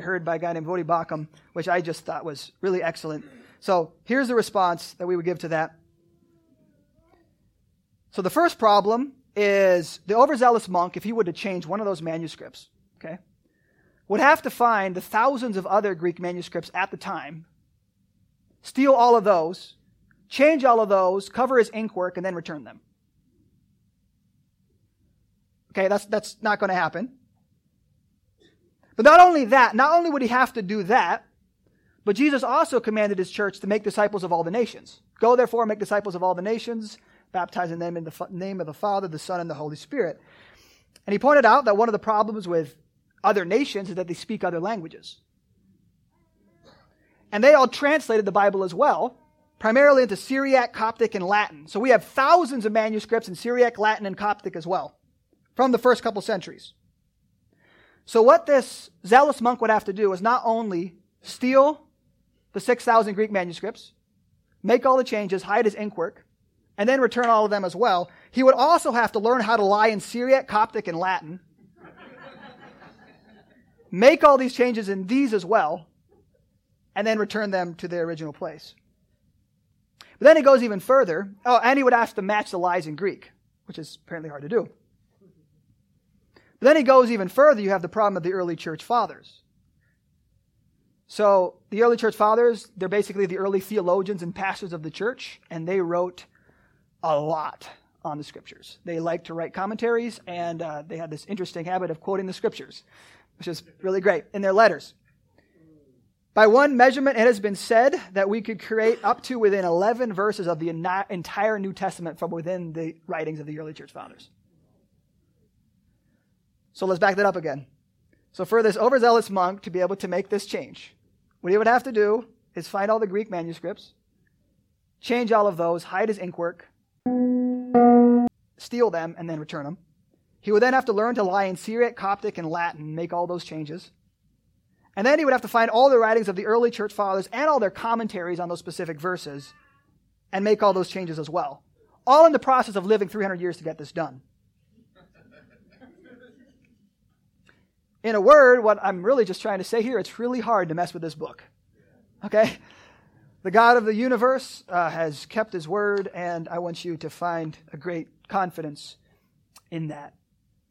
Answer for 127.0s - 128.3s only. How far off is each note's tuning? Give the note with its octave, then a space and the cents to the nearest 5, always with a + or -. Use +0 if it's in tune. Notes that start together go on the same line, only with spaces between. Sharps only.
B3 +15
B3 -45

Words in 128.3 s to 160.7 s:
steal them, and then return them. He would then have to learn to lie in Syriac, Coptic, and Latin, make all those changes. And then he would have to find all the writings of the early church fathers and all their commentaries on those specific verses and make all those changes as well. all in the process of living 300 years to get this done. In a word, what I'm really just trying to say here, it's really hard to mess with this book. Okay? The God of the universe uh, has kept his word, and I want you to find a great confidence in that.